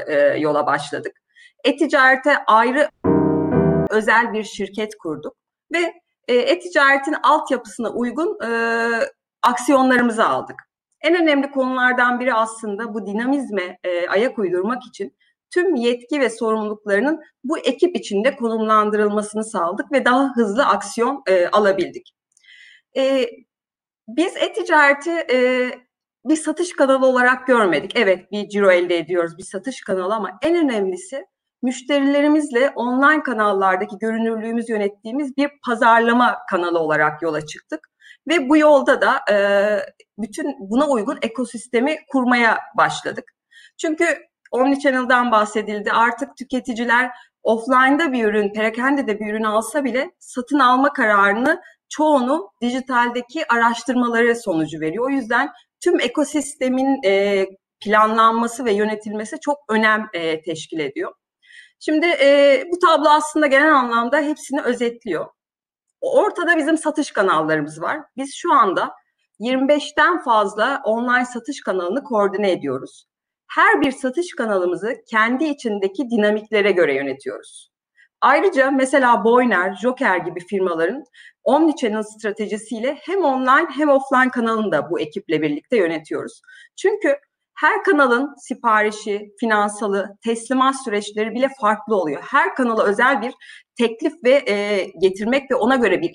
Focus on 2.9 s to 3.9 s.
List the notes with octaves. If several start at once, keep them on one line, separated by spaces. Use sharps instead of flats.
F#2 D#3 G3 D#4
E2 D#3 G3